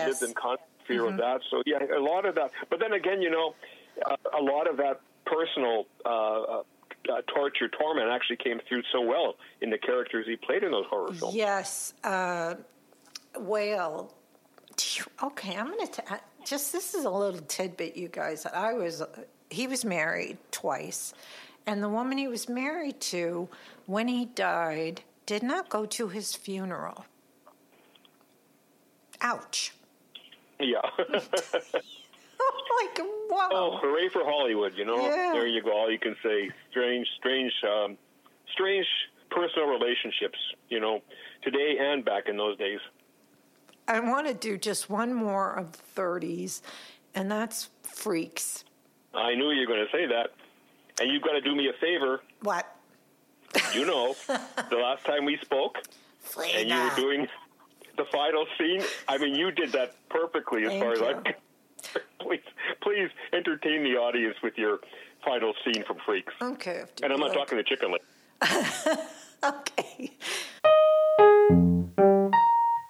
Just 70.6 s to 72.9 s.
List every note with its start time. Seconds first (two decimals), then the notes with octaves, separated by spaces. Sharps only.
70.64 D#5
71.19 G#4
71.50 F2
71.98 G3
72.33 A#5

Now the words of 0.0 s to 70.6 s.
he lived in constant fear of that. So yeah, a lot of that. But then again, you know, a, a lot of that personal uh, uh, torture, torment actually came through so well in the characters he played in those horror films. Yes, uh, Whale. Okay, I'm going to just this is a little tidbit, you guys. That I was he was married twice, and the woman he was married to, when he died, did not go to his funeral. Ouch. Yeah. like wow. Oh, hooray for Hollywood! You know, Yeah. there you go. All you can say. Strange, strange, um, strange personal relationships. You know, today and back in those days. I want to do just one more of the 30s, and that's Freaks. I knew you were going to say that, and you've got to do me a favor. What? You know, the last time we spoke, and you were doing the final scene. I mean, you did that perfectly, as Thank far as. I'm. please, please entertain the audience with your final scene from Freaks. Okay. I And I'm not like- talking to Chicken Lick. Okay.